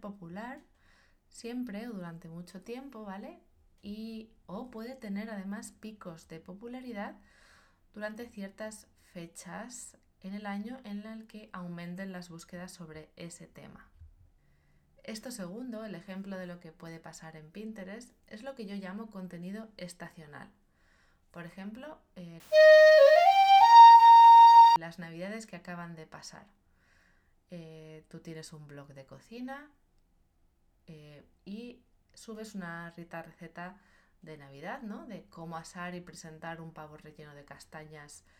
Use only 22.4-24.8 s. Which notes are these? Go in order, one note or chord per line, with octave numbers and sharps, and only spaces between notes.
D#5
C#5
D#5
F5
G5
A#5
A#5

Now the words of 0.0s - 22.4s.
popular siempre o durante mucho tiempo, ¿vale? Y o puede tener además picos de popularidad durante ciertas fechas en el año en el que aumenten las búsquedas sobre ese tema. Esto segundo, el ejemplo de lo que puede pasar en Pinterest, es lo que yo llamo contenido estacional. Por ejemplo, eh,